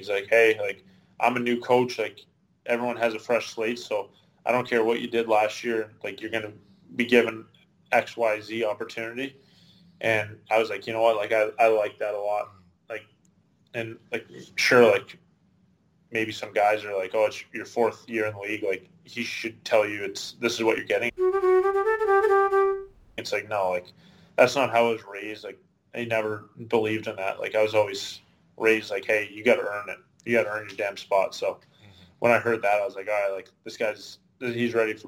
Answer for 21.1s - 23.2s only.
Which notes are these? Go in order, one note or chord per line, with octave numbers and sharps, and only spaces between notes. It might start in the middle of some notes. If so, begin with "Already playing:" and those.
F#4
G4
F#4
G4
G4
A4
A4
G4
A4
G4
G4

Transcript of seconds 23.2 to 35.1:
It's like no, like that's not how I was raised. Like I never believed in that. Like I was always raised like, hey, you got to earn it. You got to earn your damn spot. So when I heard that, I was like, all right, like this guy's he's ready for